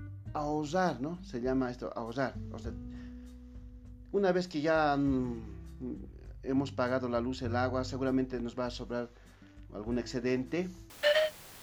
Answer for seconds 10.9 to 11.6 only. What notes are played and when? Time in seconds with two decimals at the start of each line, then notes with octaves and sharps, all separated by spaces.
11.03 D5
11.14 D#5